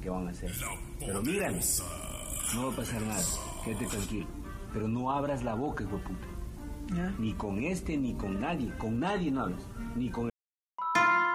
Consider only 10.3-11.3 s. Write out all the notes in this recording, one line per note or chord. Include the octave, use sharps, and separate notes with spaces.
B5 E6
F4 B5 A6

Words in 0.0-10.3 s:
que van a hacer. Pero mira, no va a pasar nada. Quédate tranquilo. Pero no abras la boca, hijo de puta. ¿Ya? Ni con este, ni con nadie. Con nadie no hablas. Ni con